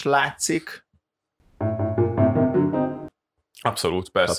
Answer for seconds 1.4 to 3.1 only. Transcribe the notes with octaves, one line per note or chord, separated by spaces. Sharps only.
A2
A2
A#2
A2 C3
C3 D#3
D3 F#3
C4 D#4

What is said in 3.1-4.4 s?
Abszolút, persze.